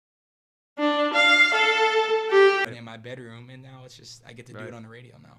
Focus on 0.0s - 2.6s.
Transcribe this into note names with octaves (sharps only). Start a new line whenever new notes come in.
D4
F5
A4
G4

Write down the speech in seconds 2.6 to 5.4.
Right. it in my bedroom and now it's just I get to do it on the radio now.